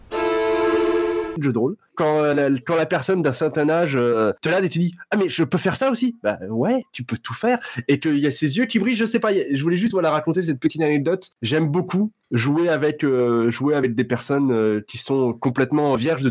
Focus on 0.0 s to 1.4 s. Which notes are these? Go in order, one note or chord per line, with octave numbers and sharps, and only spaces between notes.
E4 F4 A4